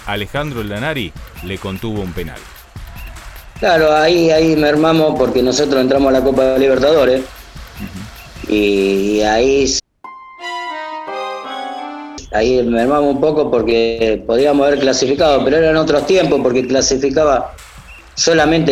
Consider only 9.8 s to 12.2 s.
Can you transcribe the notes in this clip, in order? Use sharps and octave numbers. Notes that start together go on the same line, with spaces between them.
C6
F4 F5 B5
D#4
G#3 G4 C5 C6 D#6
G#3 C4 C#4 F#5 G#6
D4